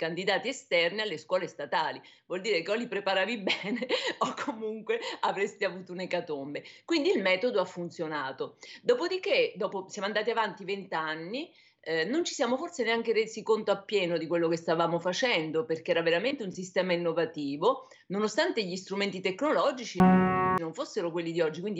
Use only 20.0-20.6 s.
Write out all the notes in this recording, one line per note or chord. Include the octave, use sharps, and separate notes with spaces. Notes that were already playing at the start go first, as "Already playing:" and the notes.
Already playing: F#3